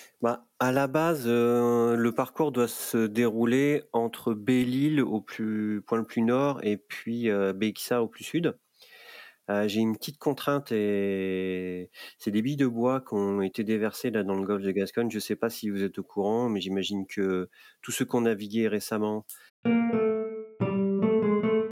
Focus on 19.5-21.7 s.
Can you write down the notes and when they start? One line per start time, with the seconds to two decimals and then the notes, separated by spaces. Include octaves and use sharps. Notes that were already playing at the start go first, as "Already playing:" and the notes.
19.65 A#3
19.93 A3
20.61 G3
21.02 A3
21.22 G#3
21.43 A3